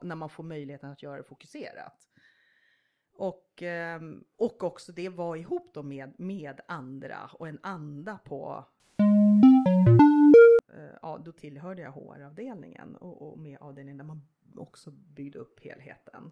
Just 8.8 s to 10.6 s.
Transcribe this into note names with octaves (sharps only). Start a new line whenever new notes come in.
G#3
C4
F#3
A#2
D4
A#4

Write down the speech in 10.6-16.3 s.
eh, ja då tillhörde jag HR-avdelningen och, och med avdelningen där man också byggde upp helheten.